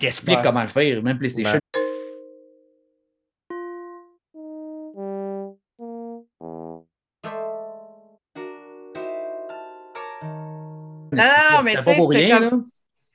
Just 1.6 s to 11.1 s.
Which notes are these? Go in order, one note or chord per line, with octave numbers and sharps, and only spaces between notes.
D#4 A#4 C5
F4
D#4
G3
A#3
E2
G#3 A3 A4 C5 D5 E5
D4 F#4 A#4
D#4 E4 F#4 G4 C5 E5
A5 F6
A#4 C#5 A5 A#5 D6 F6
D#3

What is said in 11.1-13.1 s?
n'explique Ah, pas. mais pas pour rien. comme- là.